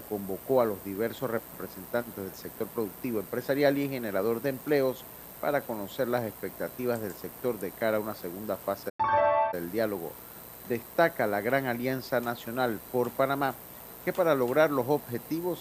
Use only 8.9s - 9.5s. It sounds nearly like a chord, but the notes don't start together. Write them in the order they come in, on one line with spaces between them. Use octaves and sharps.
A5 C#6 G6 D5 E5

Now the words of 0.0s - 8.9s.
convocó a los diversos representantes del sector productivo, empresarial y generador de empleos para conocer las expectativas del sector de cara a una segunda fase